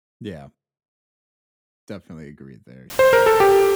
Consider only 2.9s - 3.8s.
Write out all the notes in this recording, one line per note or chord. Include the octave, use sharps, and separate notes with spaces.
C5
A#4
A4
G4